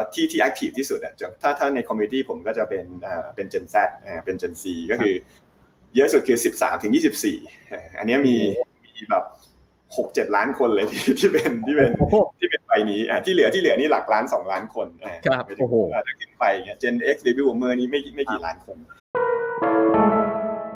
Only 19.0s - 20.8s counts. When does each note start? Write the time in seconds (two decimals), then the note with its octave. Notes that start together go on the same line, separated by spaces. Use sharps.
19.15 A#4 B4
19.62 E4 A4 C#5 D5 F5
19.94 G#3 A3 A4
20.12 E5